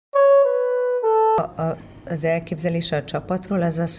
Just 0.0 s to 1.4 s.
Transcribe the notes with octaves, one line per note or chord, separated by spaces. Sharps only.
C#5
B4
A4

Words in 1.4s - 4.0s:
a az elképzelése a csapatról az az,